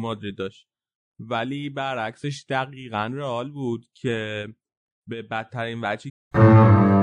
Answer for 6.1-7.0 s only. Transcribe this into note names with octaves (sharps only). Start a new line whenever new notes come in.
A2
G2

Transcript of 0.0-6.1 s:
مادرید داشت. ولی برعکسش دقیقا رئال بود که به بدترین وجهی